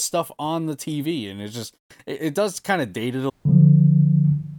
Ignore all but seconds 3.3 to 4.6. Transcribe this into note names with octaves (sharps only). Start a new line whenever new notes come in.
D3 F3